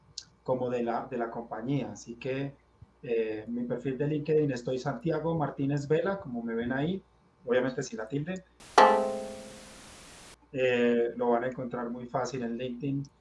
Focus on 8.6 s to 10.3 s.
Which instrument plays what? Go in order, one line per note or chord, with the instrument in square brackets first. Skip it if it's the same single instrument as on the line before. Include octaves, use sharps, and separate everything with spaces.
[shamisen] G#3 A3 C4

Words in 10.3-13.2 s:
eh, lo van a encontrar muy fácil en LinkedIn